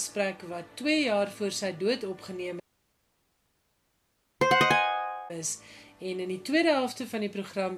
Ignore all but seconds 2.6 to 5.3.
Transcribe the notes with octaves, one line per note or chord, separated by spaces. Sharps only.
C5
F#5
D#5
G#5